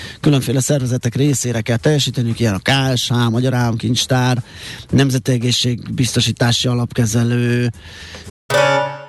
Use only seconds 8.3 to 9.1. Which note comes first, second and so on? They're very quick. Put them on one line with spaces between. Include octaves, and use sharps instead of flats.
C#3 D4 C#4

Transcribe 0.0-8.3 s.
különféle szervezetek részére kell teljesíteniük, ilyen a KSH, Magyar Államkincstár, Nemzeti Egészségbiztosítási Alapkezelő,